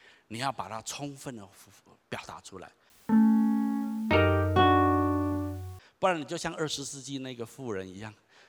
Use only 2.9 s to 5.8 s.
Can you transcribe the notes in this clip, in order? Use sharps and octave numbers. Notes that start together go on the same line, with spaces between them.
A3 C#4
F#2 D#4 G4 A4 A#4
D4 F#4